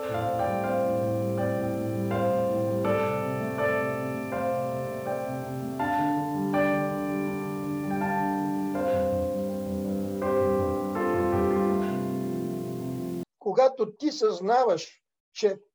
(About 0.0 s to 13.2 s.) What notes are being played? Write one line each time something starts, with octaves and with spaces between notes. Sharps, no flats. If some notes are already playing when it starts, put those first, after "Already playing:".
Already playing: C4 A4 D5
A2
C5 F5
A2
D5 G5
G3
C4 C5 F5
A2
A2
G3
C4 D5 G5
A2
A2
G3
C4 C5 F5
A2
A2
G3
C4 A4 D5
C3
C3
A3
C4 A4 D5
C3
C3
A3
C4 C5 F5
C3
C3
A3
C4 D5 G5
C3
C3
A3
D4 F5 A5
D3
D3
G3
D4 D5 G5
D3
D3
G3
D4
D3
D3
G3
G5
D4 F5 A5
D3
D3
G3
C4 C5 F5
G2
G2
G3
C4
G2
G2
G3
C4 G4 C5
G2
G2
G3
C4 F4 A4
G2 F4
G2 G4
G3 F4
A3
C3
C3
F3
A3
C3
C3
F3